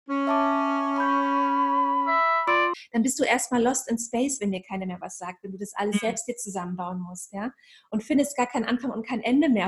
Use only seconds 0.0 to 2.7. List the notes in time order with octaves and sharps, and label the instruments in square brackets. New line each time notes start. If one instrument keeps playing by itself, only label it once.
[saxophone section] C#4
[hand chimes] E5 A5 D6
[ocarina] B5 [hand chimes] C#6 G6
[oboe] E5
[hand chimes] F4 C6 E6 [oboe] D5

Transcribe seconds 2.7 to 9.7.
Dann bist du erstmal lost in space, wenn dir keiner mehr was sagt, wenn du das alles mhm. selbst dir zusammenbauen musst. ja. Und findest gar keinen Anfang und kein Ende mehr.